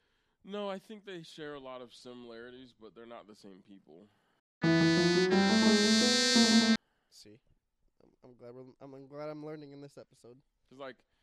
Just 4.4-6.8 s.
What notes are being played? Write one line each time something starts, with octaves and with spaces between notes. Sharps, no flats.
E3 B3
E3
F3
F#3
G3 C4
A3
A3
G#3
A3
B3
A#3
A3
A#3
A3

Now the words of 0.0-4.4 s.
No, I think they share a lot of similarities, but they're not the same people.